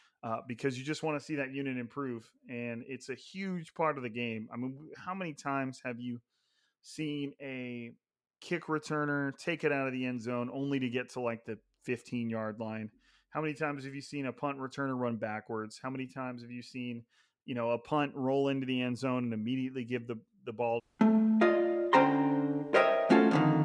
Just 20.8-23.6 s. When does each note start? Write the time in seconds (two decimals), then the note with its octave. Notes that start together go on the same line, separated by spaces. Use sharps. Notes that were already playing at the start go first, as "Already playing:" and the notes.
21.01 A3
21.41 F4 D5 D#5 F5
21.93 D3 C#4 C5 G5 A#5 C6
22.74 A#4 C5 C#5 D#5 E5 G5
23.10 A3 C#4 F4 F#4 A4
23.31 F2 D3 D#3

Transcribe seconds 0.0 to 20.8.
uh, because you just want to see that unit improve, and it's a huge part of the game. I mean, how many times have you seen a kick returner take it out of the end zone only to get to like the 15 yard line? How many times have you seen a punt returner run backwards? How many times have you seen you know, a punt, roll into the end zone, and immediately give the, the ball